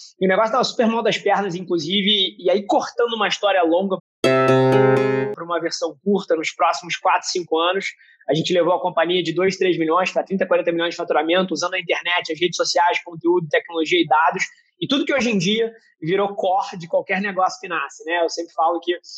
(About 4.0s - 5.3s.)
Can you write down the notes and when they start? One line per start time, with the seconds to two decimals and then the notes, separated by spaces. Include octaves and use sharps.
4.24 C3 E5
4.48 C3
4.72 G#3
4.97 C3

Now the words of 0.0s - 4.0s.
E o negócio estava super mal das pernas, inclusive, e aí cortando uma história longa